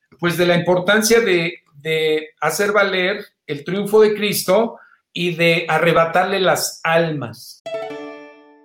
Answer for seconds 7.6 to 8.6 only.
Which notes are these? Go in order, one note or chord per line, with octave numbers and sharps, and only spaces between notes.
E5
A4
F#5
D4